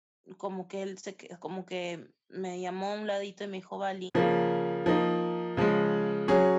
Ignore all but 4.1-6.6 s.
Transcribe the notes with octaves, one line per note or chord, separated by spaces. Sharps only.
C#3 F3 A#3
F3 A#3 D#4
C#3 F3 G#3
F#3 C#4 G#4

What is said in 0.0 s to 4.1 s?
como que él se, como que me llamó a un ladito y me dijo, Vali,